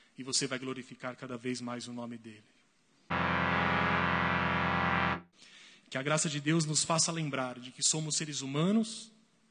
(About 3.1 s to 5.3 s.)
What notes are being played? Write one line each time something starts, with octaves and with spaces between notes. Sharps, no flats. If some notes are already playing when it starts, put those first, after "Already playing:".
Already playing: F2 C3 E3 G3
G#3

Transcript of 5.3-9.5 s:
Que a graça de Deus nos faça lembrar de que somos seres humanos,